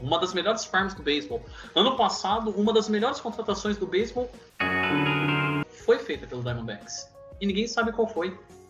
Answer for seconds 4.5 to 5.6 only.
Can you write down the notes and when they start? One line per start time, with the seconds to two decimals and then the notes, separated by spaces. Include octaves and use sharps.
4.60 F#2 F#4 G#4
4.83 A4 B4
4.90 D3
5.06 G#4 A#4
5.22 D3
5.28 A#4 C5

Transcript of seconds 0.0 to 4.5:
Uma das melhores farms do beisebol. Ano passado, uma das melhores contratações do beisebol